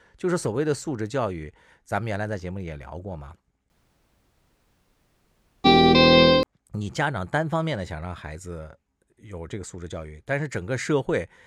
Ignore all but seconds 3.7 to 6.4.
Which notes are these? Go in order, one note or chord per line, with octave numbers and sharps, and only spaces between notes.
E1 G4
C5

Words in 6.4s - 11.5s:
你家长单方面的想让孩子有这个素质教育，但是整个社会